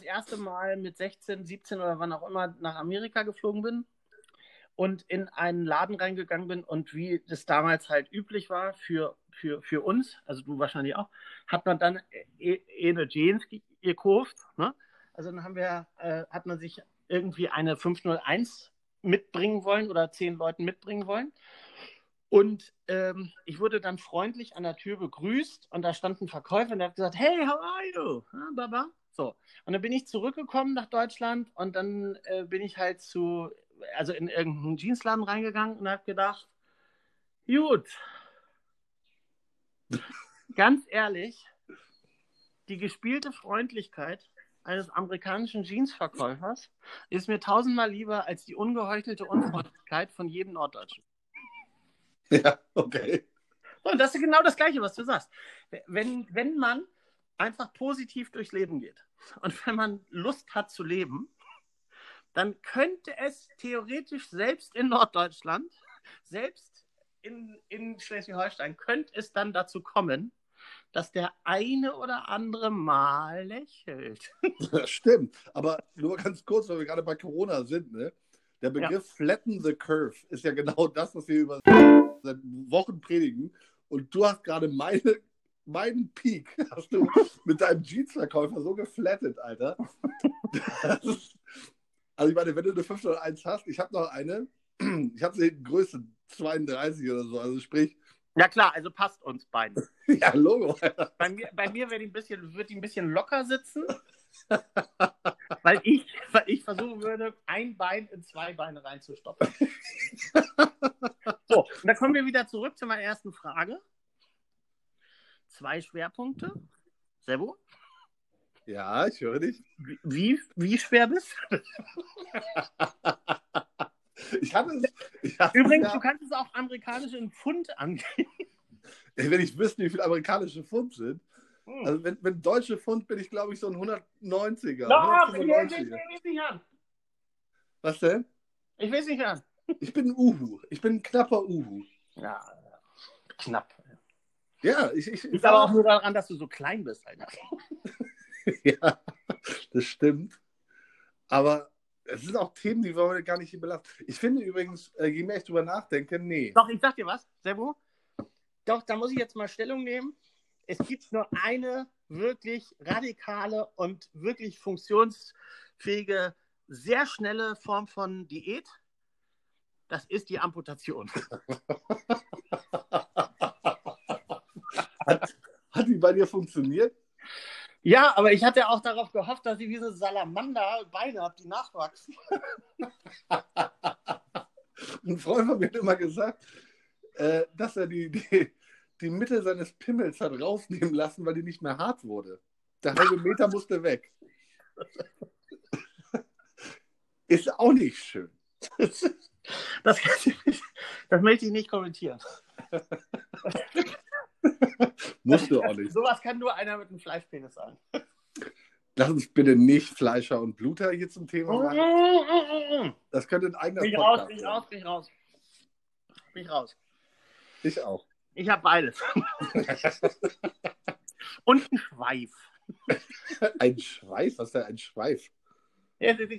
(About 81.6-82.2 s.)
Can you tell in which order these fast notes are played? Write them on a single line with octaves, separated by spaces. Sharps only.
G4 A3 B4 F4 D4